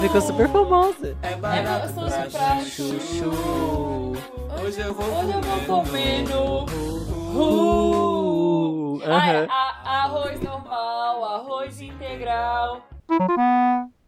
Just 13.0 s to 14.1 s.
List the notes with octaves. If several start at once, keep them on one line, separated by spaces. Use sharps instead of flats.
E4
F#3
F4
B3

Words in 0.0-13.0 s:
ficou super famosa. É barato barato pra pra chuchu. chuchu. Hoje eu vou Hoje eu vou comer no RU. Ai, Aham. a- arroz normal, arroz integral,